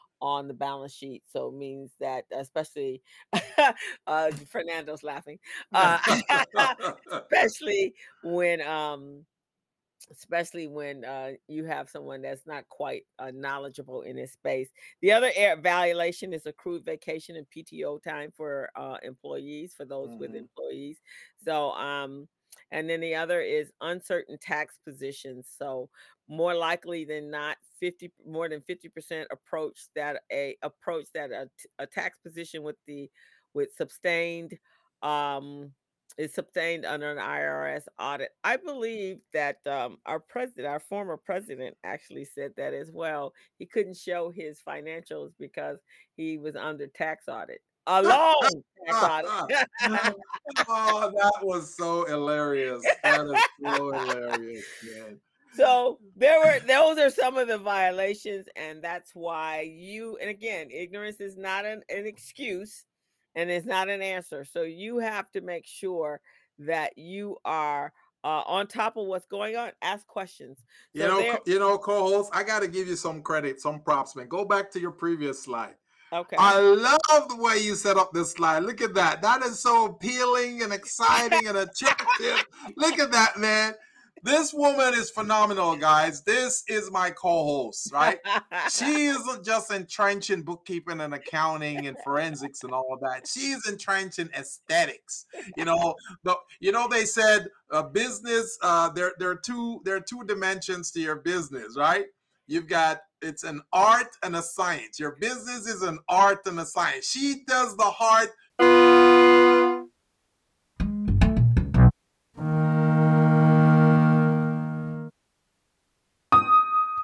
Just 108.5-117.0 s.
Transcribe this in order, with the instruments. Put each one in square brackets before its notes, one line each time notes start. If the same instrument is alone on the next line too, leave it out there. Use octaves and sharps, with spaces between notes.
[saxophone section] B3 F4
[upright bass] G#3
G1
A3
A#2
C#2
B1
[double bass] D#3 A#3
[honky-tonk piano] D#6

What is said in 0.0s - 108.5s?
on the balance sheet so it means that especially uh, fernando's laughing uh, especially when um especially when uh, you have someone that's not quite uh, knowledgeable in this space. The other air violation is accrued vacation and PTO time for uh, employees, for those with Mhm. employees. So, um, and then the other is uncertain tax positions. So, more likely than not, fifty more than fifty percent approach that a approach that a tax position with the with sustained um is sustained under an IRS audit. I believe that um, our president, our former president, actually said that as well. He couldn't show his financials because he was under tax audit. A long tax audit. oh, that was so hilarious. That is so hilarious, man. so there were those are some of the violations, and that's why you and again, ignorance is not an, an excuse and it's not an answer. So you have to make sure that you are uh, on top of what's going on. Ask questions. You know, there- you know, co-host, I got to give you some credit, some props, man. Go back to your previous slide. Okay. I love the way you set up this slide. Look at that. That is so appealing and exciting and attractive. Look at that, man. This woman is phenomenal, guys. This is my co-host, right? she isn't just entrenched in bookkeeping and accounting and forensics and all of that. She's entrenched in aesthetics. You know, the, you know they said a business. Uh, there there are two there are two dimensions to your business, right? You've got it's an art and a science. Your business is an art and a science. She does the heart